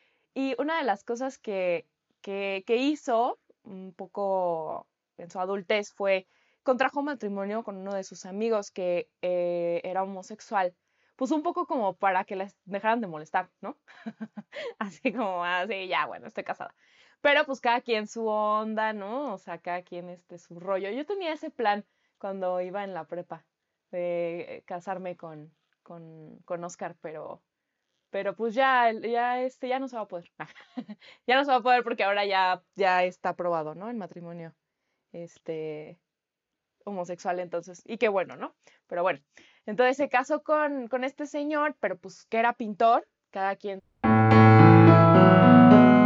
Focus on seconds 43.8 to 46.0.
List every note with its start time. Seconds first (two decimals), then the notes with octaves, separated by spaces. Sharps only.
44.04 A2
44.31 A2
44.59 E3
44.87 E4
45.14 F#3
45.42 B3
45.71 G#3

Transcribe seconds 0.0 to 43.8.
Y una de las cosas que, que, hizo un poco en su adultez fue contrajo matrimonio con uno de sus amigos que eh, era homosexual, pues un poco como para que les dejaran de molestar, ¿no? así como, así, ya, bueno, estoy casada. Pero pues cada quien su onda, ¿no? O sea, cada quien este su rollo. Yo tenía ese plan cuando iba en la prepa de casarme con, con, con Oscar, pero, pero pues ya, ya, este, ya no se va a poder. ya no se va a poder porque ahora ya, ya está aprobado, ¿no? El matrimonio, este, homosexual, entonces, y qué bueno, ¿no? Pero bueno, entonces se casó con, con este señor, pero pues que era pintor, cada quien